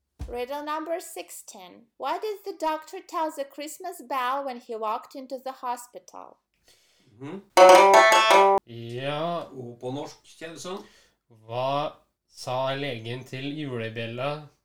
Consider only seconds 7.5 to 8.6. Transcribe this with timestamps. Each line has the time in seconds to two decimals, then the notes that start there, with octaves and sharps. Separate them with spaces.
7.57 F#3
7.69 F#3
7.75 G3
7.94 A3
8.12 A3
8.30 G3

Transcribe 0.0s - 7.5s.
Riddle number 16. Why did the doctor tell the Christmas bell when he walked into the hospital? Mm.